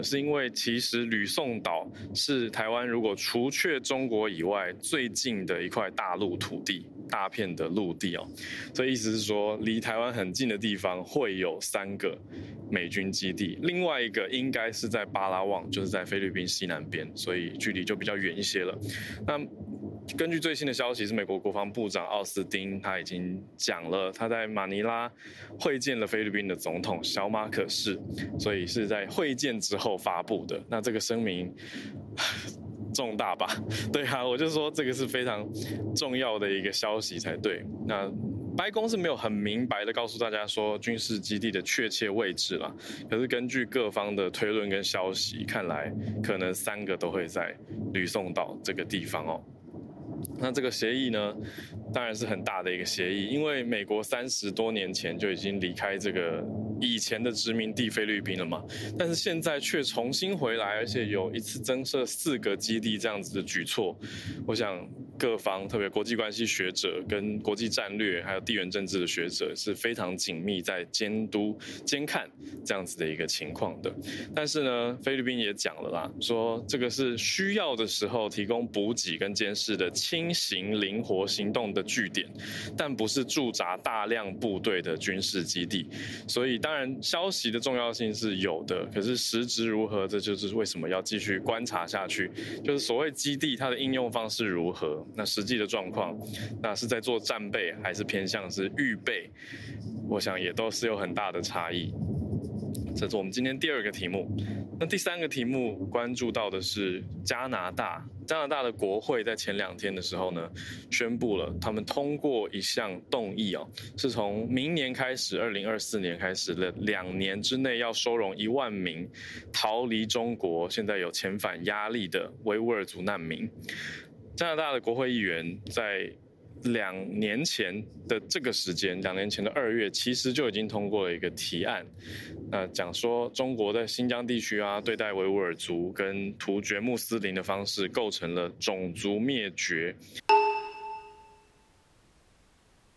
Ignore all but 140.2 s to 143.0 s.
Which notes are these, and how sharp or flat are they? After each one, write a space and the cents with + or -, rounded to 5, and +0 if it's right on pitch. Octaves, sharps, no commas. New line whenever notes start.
G#4 +0 A5 +0